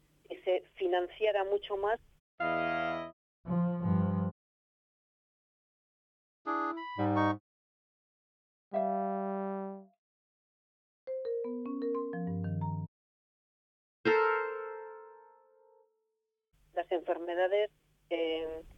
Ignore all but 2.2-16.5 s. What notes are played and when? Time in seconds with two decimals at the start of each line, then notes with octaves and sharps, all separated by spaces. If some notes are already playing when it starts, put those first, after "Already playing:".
2.40 E2 E4 D#5 F5
3.47 F3
3.81 G2 F3
6.46 D4 E4 G#4
6.77 B5
6.98 G#2 G3
7.16 D#4 C#6
8.74 G3 E5 F5
11.07 C5
11.25 A#4
11.44 B3
11.66 C#4
11.82 A#4
11.95 C6
12.13 F3
12.27 G2
12.44 D#3
12.61 A#5
14.05 A4 A#4 C5